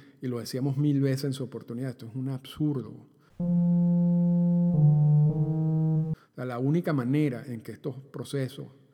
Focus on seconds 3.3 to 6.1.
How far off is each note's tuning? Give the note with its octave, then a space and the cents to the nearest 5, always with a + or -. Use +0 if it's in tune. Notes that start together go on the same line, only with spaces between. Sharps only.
F3 -10
D3 +30
D#3 +30